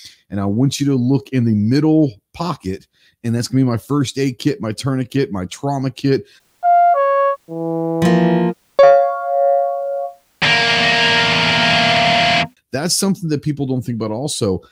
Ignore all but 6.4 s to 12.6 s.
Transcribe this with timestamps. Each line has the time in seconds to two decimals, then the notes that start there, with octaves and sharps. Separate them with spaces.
6.64 F5
6.95 C#5
7.51 E3
8.02 F3 A#3
8.79 C#5 F5
10.43 E2 A#3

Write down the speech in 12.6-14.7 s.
That's something that people don't think about also.